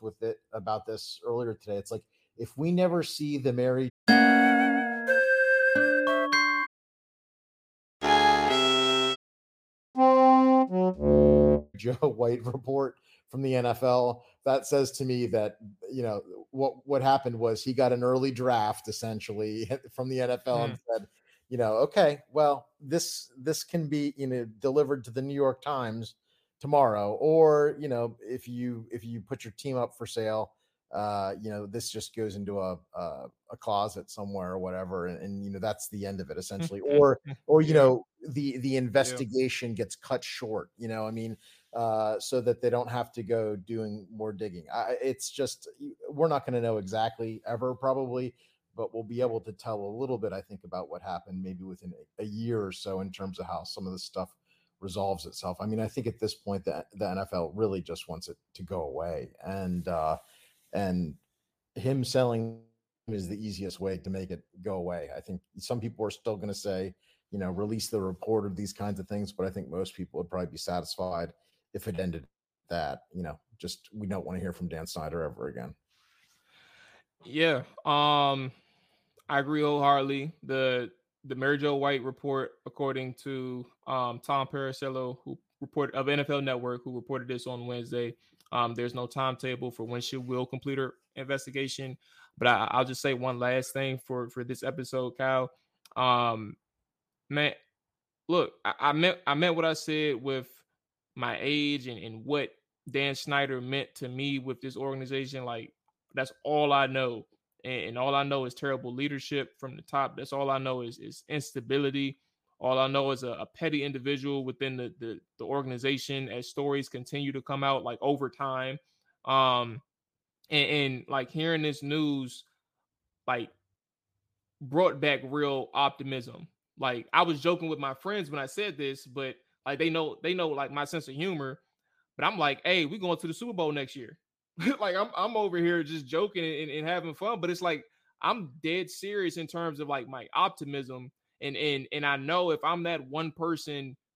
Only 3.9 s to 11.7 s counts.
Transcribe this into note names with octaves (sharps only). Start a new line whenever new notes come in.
A#3 B3 C#4 D#5 F#5 G#6
C5 G6
D4
E5 C#6
C6 C#6 G6 C7
D2 G#4 G#5
C3 E5
C4
F#3
D2